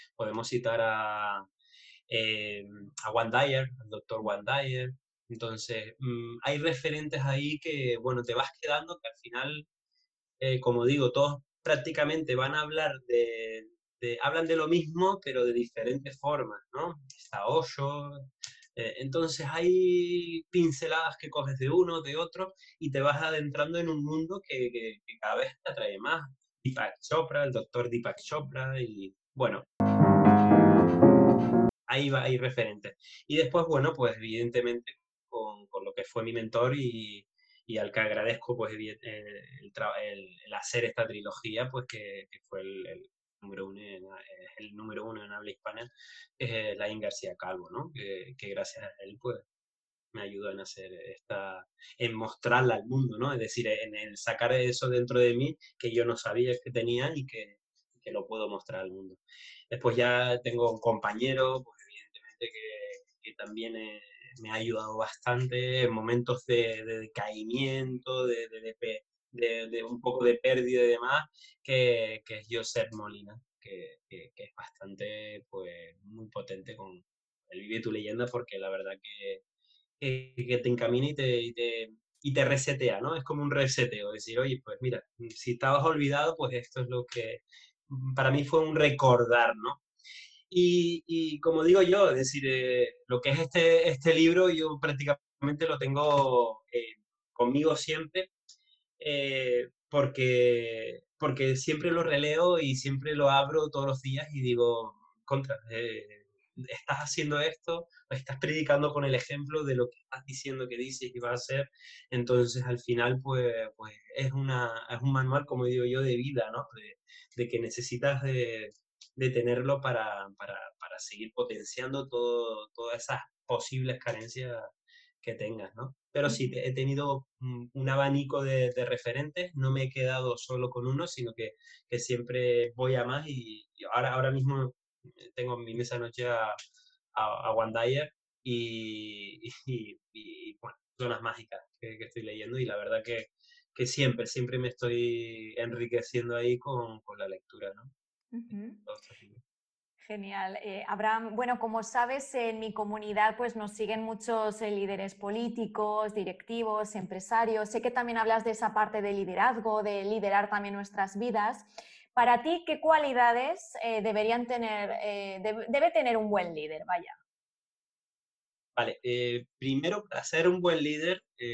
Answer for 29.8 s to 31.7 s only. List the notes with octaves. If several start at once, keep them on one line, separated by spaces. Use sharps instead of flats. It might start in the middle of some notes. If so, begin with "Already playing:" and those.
Already playing: G#1
G2 D#3
G#2
E3 G3 A#3 D#4
F2
C3 F3 G#3 C#4
A#1
A#2 F#3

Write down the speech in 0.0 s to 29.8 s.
podemos citar a, eh, a One Dyer, al doctor One Dyer. Entonces, mm, hay referentes ahí que, bueno, te vas quedando que al final, eh, como digo, todos prácticamente van a hablar de, hablan de lo mismo, pero de diferentes formas, ¿no? Está Osho. Entonces hay pinceladas que coges de uno, de otro, y te vas adentrando en un mundo que, que cada vez te atrae más. Deepak Chopra, el doctor Deepak Chopra, y bueno,